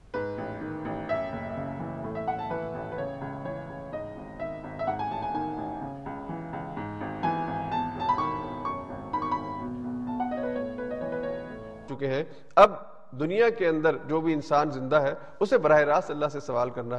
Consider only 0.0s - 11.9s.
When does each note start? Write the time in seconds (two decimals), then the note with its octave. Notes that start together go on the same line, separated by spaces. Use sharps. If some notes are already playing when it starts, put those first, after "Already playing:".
0.14 G#2 B4
0.38 A1
0.61 D#3
0.85 A1
1.09 F#2 E5
1.32 F#1
1.56 C#3
1.79 E3
2.04 A2
2.15 E5
2.27 A1 F#5
2.39 A5
2.50 E3 B4
2.74 A1
2.92 B4
2.98 C#3 C#5
3.21 C#2
3.45 E3 C#5
3.69 C#2
3.92 G#2 D#5
4.16 G#1
4.40 D#3 E5
4.64 G#1
4.79 E5
4.87 G#2 F#5
4.99 G#5
5.11 A1 A5
5.22 G#5
5.34 D#3 G#5
5.58 A1
5.81 C#3
6.06 C#2
6.29 E3
6.53 C#2
6.77 G#2
7.01 G#1
7.23 E3 G#5
7.47 G#1
7.71 E2 A5
7.95 E1 A5
8.09 B5
8.18 D#3 C#6
8.42 E1
8.65 F#2 C#6
8.89 G#1
9.13 D#3 B5
9.22 C#6
9.31 G#1 B5
9.60 B2
9.84 B1
10.07 B1 A5
10.20 F#5
10.31 B2 D#5
10.37 C#5
10.43 B4
10.55 A2 C#5
10.78 B1 B4
10.90 D#5
11.01 E3 C#5
11.12 B4
11.23 B1 C#5
11.50 A2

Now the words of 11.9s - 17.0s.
چکے ہیں۔ اب دنیا کے اندر جو بھی انسان زندہ ہے، اسے براہ راست اللہ سے سوال کرنا